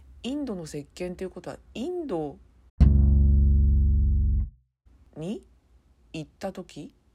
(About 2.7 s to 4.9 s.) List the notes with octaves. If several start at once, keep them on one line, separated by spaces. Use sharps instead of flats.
F#1 C#2